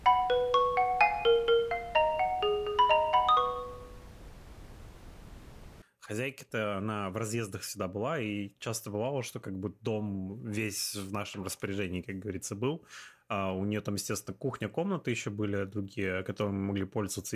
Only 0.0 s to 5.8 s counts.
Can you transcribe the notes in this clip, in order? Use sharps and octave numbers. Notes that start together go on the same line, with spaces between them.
F#5 B5
B4
B4 C#6
F#5
F5 G#5
A#4
A#4
F5
D#5 A#5
F#5
G#4
G#4
B5
D#5 A#5
F#5 B5
D#6
B4 C#6